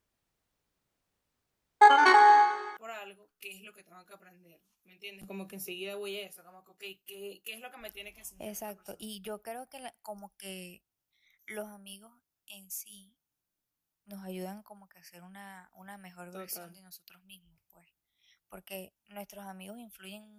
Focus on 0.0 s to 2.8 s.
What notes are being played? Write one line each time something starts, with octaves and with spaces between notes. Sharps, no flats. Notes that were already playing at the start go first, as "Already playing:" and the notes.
G#4
C#4
D4
F#4
G#4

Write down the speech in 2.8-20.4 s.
por algo, ¿qué es lo que tengo que aprender? ¿Me entiendes? Como que enseguida voy a eso, como que, ok, ¿qué, qué es lo que me tiene que enseñar? Exacto, y yo creo que la- como que los amigos en sí nos ayudan como que a ser una, una mejor versión Total. de nosotros mismos, pues, porque nuestros amigos influyen